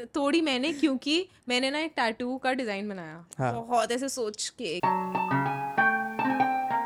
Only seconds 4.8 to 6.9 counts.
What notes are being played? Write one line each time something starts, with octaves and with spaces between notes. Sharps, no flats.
F#3 A5
A5
C#3
G#5
A3 G5
A5
C4
G#5
G5
A#3